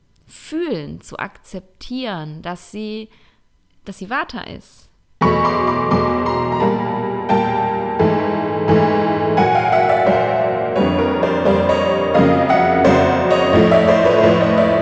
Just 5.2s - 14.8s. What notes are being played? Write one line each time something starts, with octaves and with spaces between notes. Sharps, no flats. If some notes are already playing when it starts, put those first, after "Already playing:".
E2 B2 F#3 A3 B5 C#6
C6 D6
C6 D6
E2 B2 F#3 A3 C6 D6
A#5 C6
A#5
A#2 G3 A#3 A5 B5
A#2 G3 A#3 G5 A5
G#2 E3 A3
G#2 E3 A3
A#2 F#3 A#3 F#5 G#5
F5 G5
E5 F#5
D5 E5
A#2 F#3 A#3 C5 D5
F2 D3 G3 A#3 B4 C#5
A#4
C5 D5
F2 D3 G3 A#3 C5 D5
C#5 D#5
F2 C#3 F#3 A#3 D#5 F5
E5 F#5
F2 C#3 F#3 A#3 C5 D5
C#5 D#5
A2 F3 A3 C#5 D#5
D5 E5
C5 D5
B4 C#5
C5
A2 F3 A3 B4 C#5
C#5 D#5
D5 E5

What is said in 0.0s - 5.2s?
fühlen, zu akzeptieren, dass sie, dass sie Vata ist,